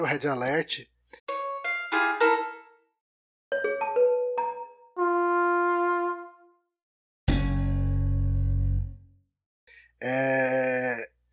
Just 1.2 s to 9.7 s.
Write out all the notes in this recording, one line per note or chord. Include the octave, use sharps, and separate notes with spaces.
C#5
F5
E4 F4 G4 G#4
E4 A4 A#4
C#5
G#4
A5
B4
A#5
F4
F#1 C4 C#4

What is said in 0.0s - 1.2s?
Red Alert